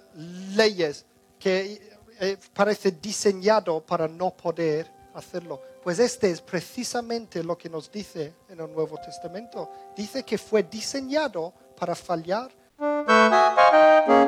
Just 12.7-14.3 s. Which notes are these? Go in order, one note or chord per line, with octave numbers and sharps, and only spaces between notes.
D4
A3 B4 C#6 E6 G6
F#4 E5 G#5 D#6
C5 D#5 F5 G#5 C#6
D#4 D#5 G5
A#3 C#4 G#4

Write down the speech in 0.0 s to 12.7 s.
leyes que eh, parece diseñado para no poder hacerlo. Pues este es precisamente lo que nos dice en el Nuevo Testamento. Dice que fue diseñado para fallar